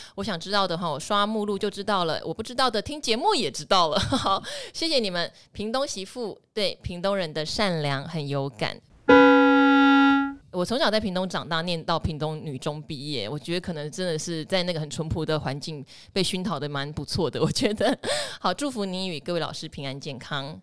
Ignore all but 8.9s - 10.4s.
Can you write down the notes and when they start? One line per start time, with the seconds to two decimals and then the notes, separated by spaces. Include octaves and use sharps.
9.09 C#4 B4